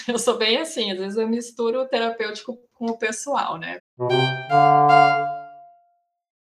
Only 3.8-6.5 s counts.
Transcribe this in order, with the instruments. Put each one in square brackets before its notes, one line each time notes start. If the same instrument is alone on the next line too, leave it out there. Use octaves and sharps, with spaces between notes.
[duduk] B2
[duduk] C3 [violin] G5
[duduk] D3 [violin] F5
[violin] F5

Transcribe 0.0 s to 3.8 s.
Eu sou bem assim, às vezes eu misturo o terapêutico com o pessoal, né?